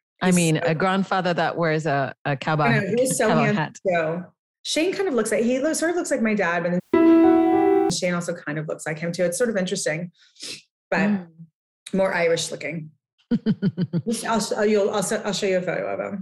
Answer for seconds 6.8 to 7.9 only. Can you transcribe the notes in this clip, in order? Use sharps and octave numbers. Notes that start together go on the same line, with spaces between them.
E4
F#4
G4